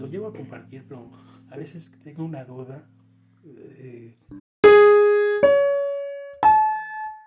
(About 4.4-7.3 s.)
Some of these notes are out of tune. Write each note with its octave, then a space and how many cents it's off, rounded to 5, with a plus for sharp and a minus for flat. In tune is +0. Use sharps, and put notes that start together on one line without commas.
G#4 -5
C#5 +25
A5 -35